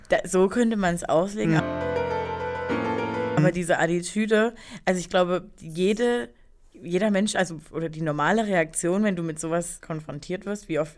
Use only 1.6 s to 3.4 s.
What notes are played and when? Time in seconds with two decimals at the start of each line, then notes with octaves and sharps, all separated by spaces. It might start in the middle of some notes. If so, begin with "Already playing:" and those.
Already playing: F2 C3 F3 A3 D4 C5
1.81 B4
1.96 A#4
2.10 A4
2.25 A#4
2.40 B4
2.55 B4
2.69 A2 F3 A#3 C#4 A#4
2.85 A4
2.98 A#4
3.14 B4